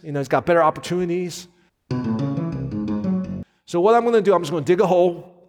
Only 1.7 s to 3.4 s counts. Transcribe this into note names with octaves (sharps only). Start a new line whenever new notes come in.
B2
A2
C#3
E3
C2
G#2
G#2
F#3
F#1